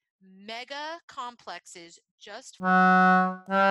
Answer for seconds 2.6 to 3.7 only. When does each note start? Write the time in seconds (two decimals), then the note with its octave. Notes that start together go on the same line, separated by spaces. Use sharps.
2.61 F#3
3.50 G3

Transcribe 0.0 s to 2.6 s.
mega complexes just